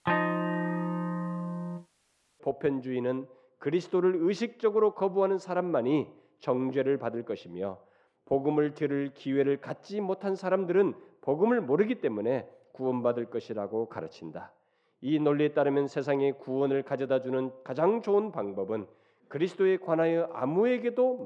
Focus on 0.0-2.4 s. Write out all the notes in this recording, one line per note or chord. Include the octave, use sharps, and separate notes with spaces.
F3 D#4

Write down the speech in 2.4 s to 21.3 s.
보편주의는 그리스도를 의식적으로 거부하는 사람만이 정죄를 받을 것이며 복음을 들을 기회를 갖지 못한 사람들은 복음을 모르기 때문에 구원받을 것이라고 가르친다. 이 논리에 따르면 세상에 구원을 가져다 주는 가장 좋은 방법은 그리스도에 관하여 아무에게도